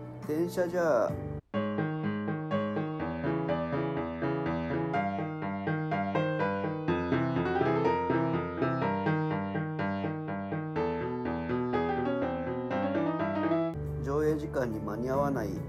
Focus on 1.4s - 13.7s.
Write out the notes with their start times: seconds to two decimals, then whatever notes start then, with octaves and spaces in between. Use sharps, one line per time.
1.54 G#2 C#5
1.78 D#3
2.03 G#2
2.28 D#3
2.51 G#2 C#5
2.76 D#3
3.00 E2
3.24 C#3 E3
3.48 E2 D5
3.72 C#3 E3
3.97 E2
4.22 C#3 E3
4.46 E2
4.70 C#3 E3
4.93 G2 F5
5.18 D#3
5.42 G2
5.67 D#3
5.91 G2 F5
6.15 D#3 C5
6.39 G2 B4
6.64 D#3
6.88 F2
7.12 C3 E3
7.36 F2
7.45 F#4
7.55 G4
7.61 C3 E3 G#4
7.75 A4
7.85 F2 A#4
8.10 C3 E3
8.33 F2
8.57 C3 E3
8.81 G2 A#4
9.06 D#3
9.31 G2
9.55 D#3
9.79 G2
10.04 D#3
10.28 G2
10.52 D#3
10.76 E2 A4
11.01 B2
11.25 E2
11.49 B2
11.73 E2 G#4
11.89 G4
11.97 B2
12.05 C#4
12.22 E2 C4
12.46 B2
12.71 G2 C4
12.83 C#4
12.94 E3 D4
13.06 D#4
13.19 G2 E4
13.35 D#4
13.43 E3
13.51 E4